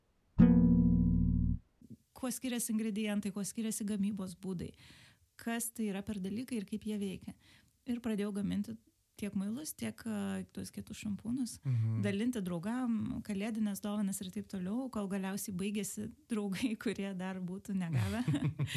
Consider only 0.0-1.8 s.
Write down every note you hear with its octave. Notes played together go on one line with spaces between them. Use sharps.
D#1 F3 A#3 B3